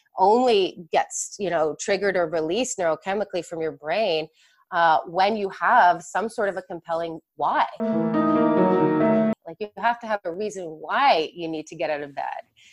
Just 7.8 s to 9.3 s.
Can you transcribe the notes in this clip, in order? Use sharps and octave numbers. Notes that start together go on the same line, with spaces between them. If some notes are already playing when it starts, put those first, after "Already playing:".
Already playing: A3 A#3
E3
D#4
A#3
F#3
D#3
A3